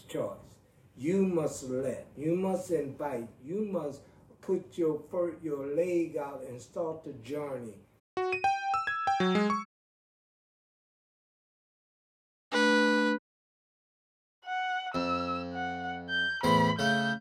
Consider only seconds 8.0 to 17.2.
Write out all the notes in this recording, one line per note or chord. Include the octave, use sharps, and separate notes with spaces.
F#4
D#7
G5
E6
G#6
G5
F#3
G#3
C#6
A3 D4 B4
F#5
F2 E6
F#5
G6
E2 A2 C5 B5
C#3 A3 G6